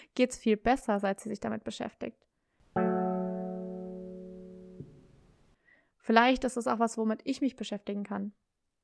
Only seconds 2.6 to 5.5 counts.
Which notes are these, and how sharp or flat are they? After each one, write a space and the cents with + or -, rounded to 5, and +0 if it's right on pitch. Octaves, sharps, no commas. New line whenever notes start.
F#3 -10 A3 +0 F#5 +0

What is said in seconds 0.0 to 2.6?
geht's viel besser, seit sie sich damit beschäftigt.